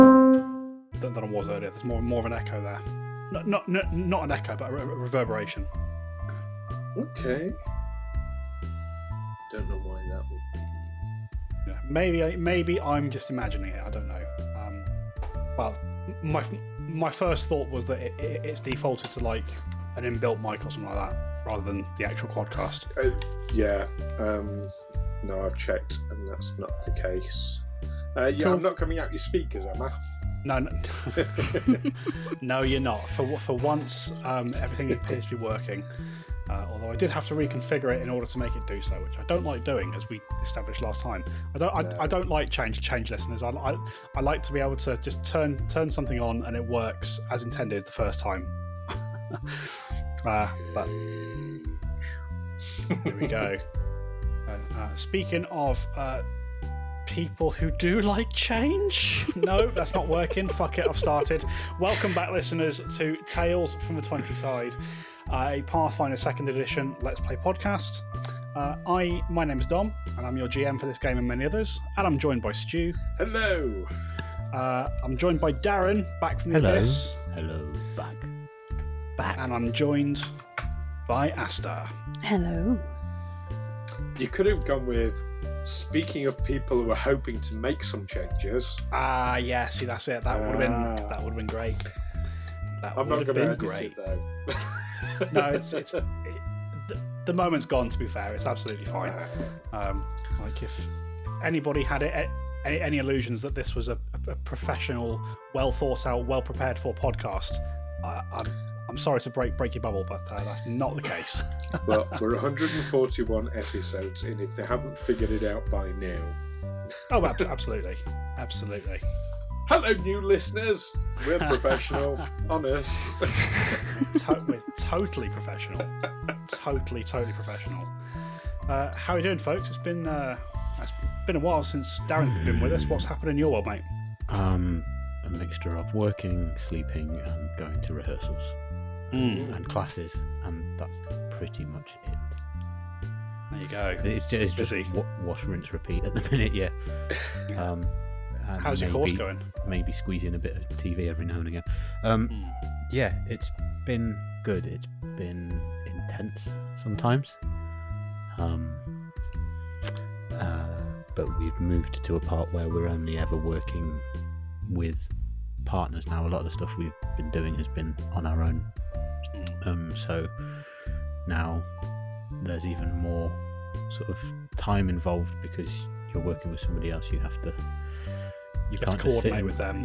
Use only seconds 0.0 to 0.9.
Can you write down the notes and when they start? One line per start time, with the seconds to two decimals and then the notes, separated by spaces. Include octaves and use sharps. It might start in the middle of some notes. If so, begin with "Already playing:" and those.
Already playing: C4